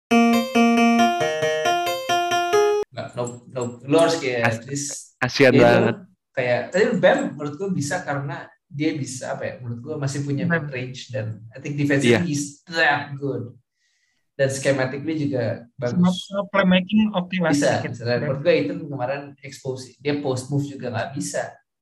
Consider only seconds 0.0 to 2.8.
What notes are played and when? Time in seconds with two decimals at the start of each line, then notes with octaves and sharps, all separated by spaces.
0.11 A#3
0.33 C5
0.55 A#3
0.77 A#3
0.99 F4
1.21 D#3
1.42 D#3
1.65 F4
1.87 C5
2.09 F4
2.31 F4
2.53 G#4